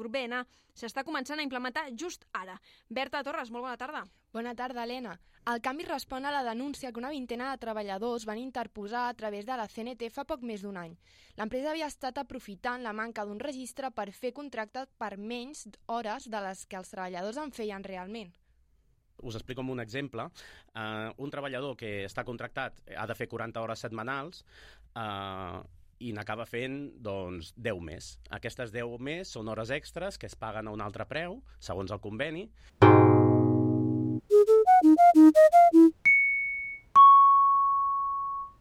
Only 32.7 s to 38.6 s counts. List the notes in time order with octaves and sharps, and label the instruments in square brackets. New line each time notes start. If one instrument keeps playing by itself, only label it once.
[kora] G#2 B2 G#3 G5
[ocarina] G#4
A4
F#5
D#4
F5
D#4
D#5
F5
E4
[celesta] C#7
C#6